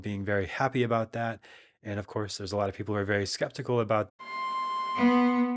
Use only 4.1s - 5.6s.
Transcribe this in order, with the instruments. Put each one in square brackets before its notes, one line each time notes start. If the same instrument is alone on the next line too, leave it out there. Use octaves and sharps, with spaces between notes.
[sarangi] C6
[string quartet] B3